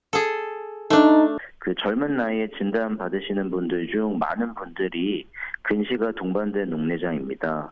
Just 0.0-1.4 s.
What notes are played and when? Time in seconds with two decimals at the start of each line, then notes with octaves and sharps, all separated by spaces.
0.13 G#4 A4
0.90 A3 D4 D#4